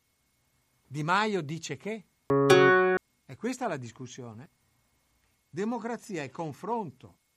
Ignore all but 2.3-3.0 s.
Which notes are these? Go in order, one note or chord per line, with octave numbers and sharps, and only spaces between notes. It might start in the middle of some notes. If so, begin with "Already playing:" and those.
Already playing: C#3
F#3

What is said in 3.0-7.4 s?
E questa è la discussione? Democrazia è confronto,